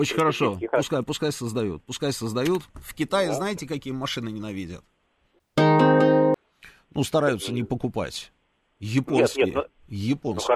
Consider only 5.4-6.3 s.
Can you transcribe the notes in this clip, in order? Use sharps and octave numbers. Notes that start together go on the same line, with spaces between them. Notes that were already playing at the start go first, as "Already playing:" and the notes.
D#3 G#3 D#4
C4
D#4